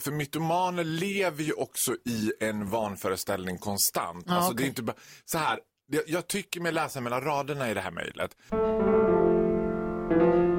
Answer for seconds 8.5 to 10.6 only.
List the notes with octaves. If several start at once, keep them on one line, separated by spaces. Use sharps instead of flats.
A3
G3
A3
G3
F3
E3
F3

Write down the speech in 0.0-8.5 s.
För mytomaner lever ju också i en vanföreställning konstant. Ja, alltså, det är inte bara... Så här, jag, jag tycker mig läsa mellan raderna i det här mejlet.